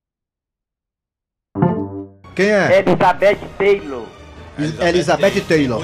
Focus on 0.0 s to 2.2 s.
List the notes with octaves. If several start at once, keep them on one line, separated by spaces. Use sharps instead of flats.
G2
F3
A3
G2